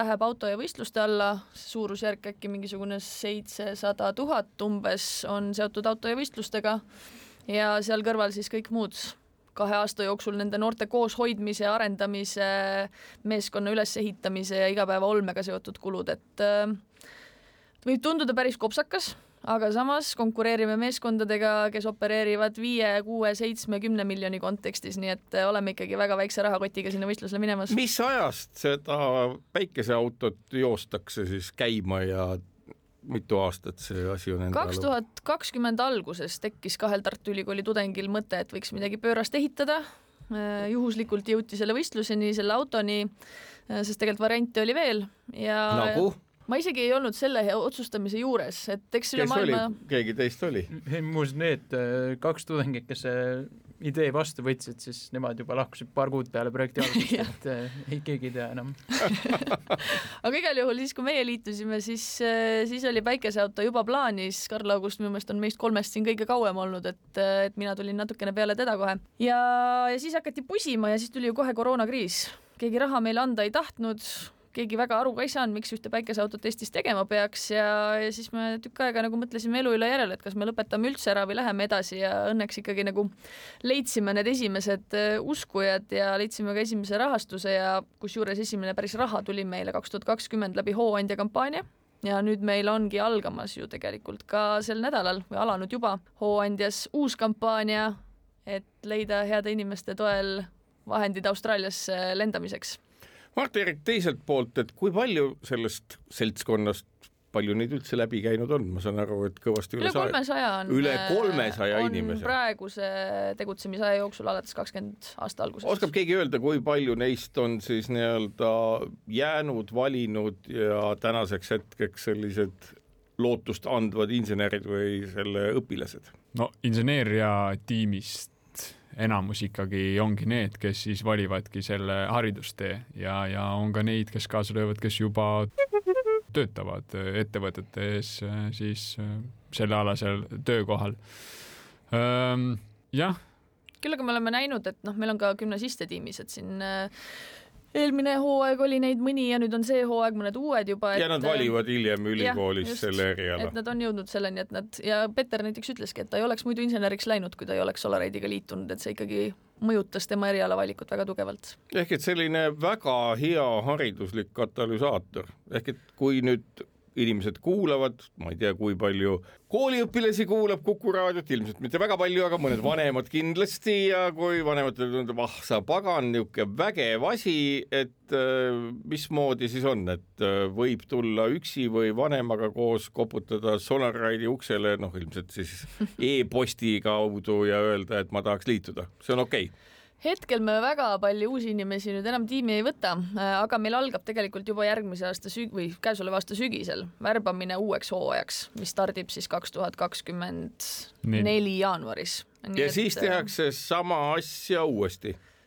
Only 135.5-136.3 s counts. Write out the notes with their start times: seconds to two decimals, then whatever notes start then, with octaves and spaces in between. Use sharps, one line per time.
135.58 C#5
135.72 G#4
135.86 F#4
135.95 C5
136.05 A4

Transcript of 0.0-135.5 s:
läheb auto ja võistluste alla, suurusjärk äkki mingisugune seitsesada tuhat umbes on seotud auto ja võistlustega. Ja seal kõrval siis kõik muud. Kahe aasta jooksul nende noorte kooshoidmise, arendamise, meeskonna ülesehitamise ja igapäevaolmega seotud kulud, et äh, võib tunduda päris kopsakas aga samas konkureerime meeskondadega, kes opereerivad viie, kuue, seitsme, kümne miljoni kontekstis, nii et äh, oleme ikkagi väga väikse rahakotiga sinna võistlusele minemas. mis ajast seda päikeseautot joostakse siis käima ja mitu aastat see asi on enda kaks tuhat kakskümmend alguses tekkis kahel Tartu Ülikooli tudengil mõte, et võiks midagi pöörast ehitada. Äh, juhuslikult jõuti selle võistluseni, selle autoni, äh, sest tegelikult variante oli veel ja nagu? Ma isegi ei olnud selle otsustamise juures, et eks üle kes maailma oli, keegi teist oli? muuseas, need äh, kaks tudengit, kes see idee vastu võtsid, siis nemad juba lahkusid paar kuud peale projekti algust et äh, ei, keegi ei tea enam aga igal juhul siis, kui meie liitusime, siis, äh, siis oli päikeseauto juba plaanis, Karl August minu meelest on meist kolmest siin kõige kauem olnud, et, et mina tulin natukene peale teda kohe. ja, ja siis hakati pusima ja siis tuli ju kohe koroonakriis. keegi raha meile anda ei tahtnud keegi väga aru ka ei saanud, miks ühte päikeseautot Eestis tegema peaks ja, ja siis me tükk aega nagu mõtlesime elu üle järele, et kas me lõpetame üldse ära või läheme edasi ja õnneks ikkagi nagu leidsime need esimesed äh, uskujad ja leidsime ka esimese rahastuse ja kusjuures esimene päris raha tuli meile kaks tuhat kakskümmend läbi hooandja kampaania ja nüüd meil ongi algamas ju tegelikult ka sel nädalal või alanud juba hooandjas uus kampaania, et leida heade inimeste toel vahendid Austraaliasse lendamiseks Mart-Erik teiselt poolt, et kui palju sellest seltskonnast palju neid üldse läbi käinud on, ma saan aru, et kõvasti üle kolmesaja on üle kolmesaja inimese praeguse tegutsemisaja jooksul alates kakskümmend aasta algusest. oskab keegi öelda, kui palju neist on siis nii-öelda jäänud, valinud ja tänaseks hetkeks sellised lootust andvad insenerid või selle õpilased? no inseneeria tiimist enamus ikkagi ongi need, kes siis valivadki selle haridustee ja, ja on ka neid, kes kaasa löövad, kes juba